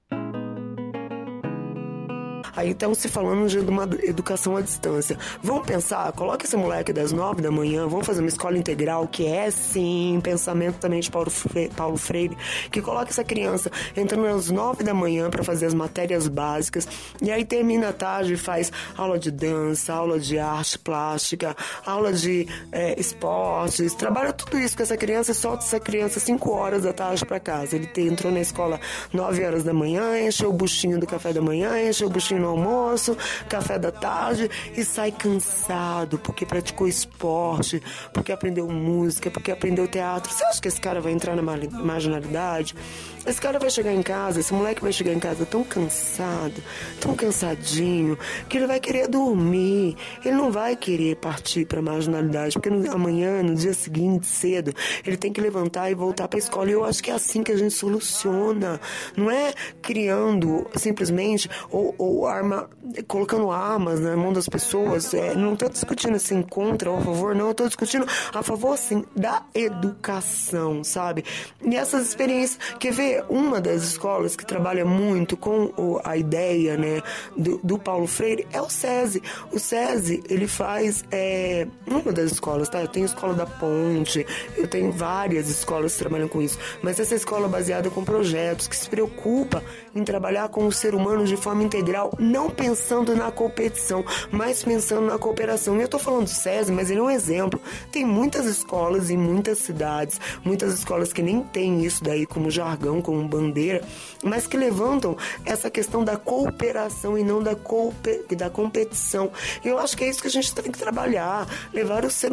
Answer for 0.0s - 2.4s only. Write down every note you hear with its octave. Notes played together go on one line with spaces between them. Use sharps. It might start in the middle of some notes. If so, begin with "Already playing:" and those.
A#2 G#3 C#4 E4
B3 D#4
B3
B3
A#3 C#4
A#3 C#4
B3
C#3 E3 G#3 B3 D#4
B3
B3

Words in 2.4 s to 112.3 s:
Aí estão se falando de uma educação à distância. Vamos pensar, coloca esse moleque das nove da manhã, vamos fazer uma escola integral, que é sim pensamento também de Paulo Freire, Paulo Freire que coloca essa criança entrando às nove da manhã para fazer as matérias básicas, e aí termina a tarde e faz aula de dança, aula de arte plástica, aula de é, esportes, trabalha tudo isso com essa criança e solta essa criança cinco horas da tarde para casa. Ele entrou na escola nove horas da manhã, encheu o buchinho do café da manhã, enche o buchinho no almoço, café da tarde e sai cansado porque praticou esporte, porque aprendeu música, porque aprendeu teatro. Você acha que esse cara vai entrar na marginalidade? Esse cara vai chegar em casa, esse moleque vai chegar em casa tão cansado, tão cansadinho, que ele vai querer dormir. Ele não vai querer partir para marginalidade, porque no, amanhã, no dia seguinte, cedo, ele tem que levantar e voltar para a escola. E eu acho que é assim que a gente soluciona. Não é criando simplesmente ou, ou arma, colocando armas na mão das pessoas. É, não estou discutindo assim contra ou a favor, não. Estou discutindo a favor, sim, da educação, sabe? E essas experiências. Quer ver? Uma das escolas que trabalha muito com o, a ideia, né, do, do, Paulo Freire é o SESI. O SESI, ele faz. É, uma das escolas, tá? Eu tenho a escola da Ponte, eu tenho várias escolas que trabalham com isso. Mas essa escola é baseada com projetos que se preocupa em trabalhar com o ser humano de forma integral, não pensando na competição, mas pensando na cooperação. E eu tô falando do SESI, mas ele é um exemplo. Tem muitas escolas em muitas cidades, muitas escolas que nem tem isso daí como jargão, como bandeira, mas que levantam essa questão da cooperação e não da, da competição. E eu acho que é isso que a gente tem que trabalhar, levar o ser